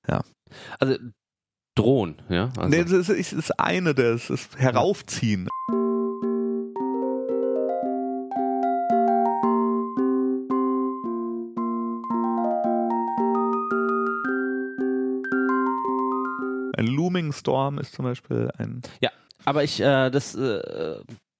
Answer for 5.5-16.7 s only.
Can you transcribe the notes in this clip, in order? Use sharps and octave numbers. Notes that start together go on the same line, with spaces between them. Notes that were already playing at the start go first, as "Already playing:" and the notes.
Already playing: C6
A#3 G4
A#3 G4
C4 G4 A#5
A#4
C5
C4 G4 A#4
C5
D#5
F5
C4 G4
G5
C4 G4 F5
F5
A#3 G4 F5
G5
A#5
A#3 G4 C6
C4 G4
C4 G4 C6
A#3 F4
A#3 F4 C6
C6
A#3 F4 A#5
G5
F5
D#5
F5
A#3 F4 G5
A#5
G5
A#3 G4 A#5
D#6
D#6
A#3 G4 F6
D#6
F6
C4 G4 G6
C4 G4
G6
C4 G4 F6
C6
A#5
A#5
C4 G4 C6
C6
D#6
F6
C4 G4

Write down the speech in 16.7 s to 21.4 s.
Ein Looming Storm ist zum Beispiel ein. Aber ich, äh, das äh,